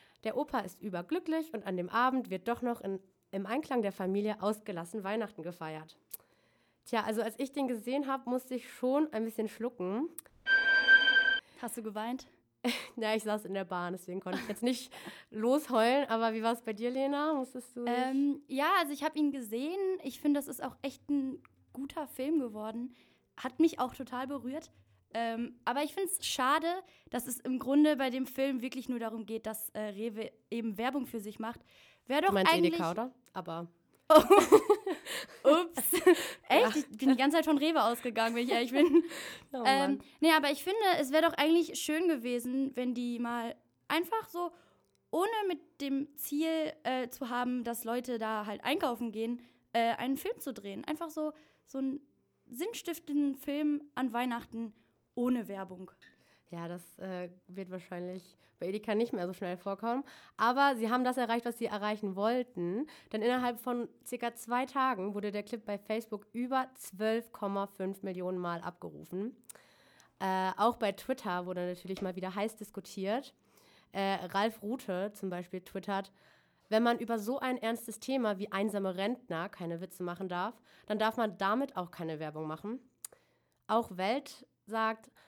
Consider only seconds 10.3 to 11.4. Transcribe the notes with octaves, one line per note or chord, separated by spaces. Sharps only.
G6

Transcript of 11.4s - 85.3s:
Hast du geweint? Ja, ich saß in der Bahn, deswegen konnte ich jetzt nicht losheulen. Aber wie war es bei dir, Lena? Musstest du. Ähm, ja, also ich habe ihn gesehen. Ich finde, das ist auch echt ein guter Film geworden. Hat mich auch total berührt. Ähm, aber ich finde es schade, dass es im Grunde bei dem Film wirklich nur darum geht, dass äh, Rewe eben Werbung für sich macht. Wäre doch du meinst eigentlich. Edeka, oder? Aber. Ups. Echt? Ich bin die ganze Zeit von Rewe ausgegangen, wenn ich ehrlich bin. Oh ähm, nee, aber ich finde, es wäre doch eigentlich schön gewesen, wenn die mal einfach so, ohne mit dem Ziel äh, zu haben, dass Leute da halt einkaufen gehen, äh, einen Film zu drehen. Einfach so, so einen sinnstiftenden Film an Weihnachten ohne Werbung. Ja, das äh, wird wahrscheinlich bei Edeka nicht mehr so schnell vorkommen. Aber sie haben das erreicht, was sie erreichen wollten. Denn innerhalb von circa zwei Tagen wurde der Clip bei Facebook über 12,5 Millionen Mal abgerufen. Äh, auch bei Twitter wurde natürlich mal wieder heiß diskutiert. Äh, Ralf Rute zum Beispiel twittert, wenn man über so ein ernstes Thema wie einsame Rentner keine Witze machen darf, dann darf man damit auch keine Werbung machen. Auch Welt sagt,